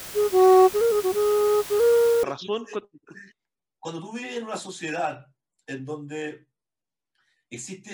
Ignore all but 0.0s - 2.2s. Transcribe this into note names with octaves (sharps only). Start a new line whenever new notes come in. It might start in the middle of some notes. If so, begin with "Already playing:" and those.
G#4
F#4
G#4
A#4
G#4
F#4
G#4
G#4
A#4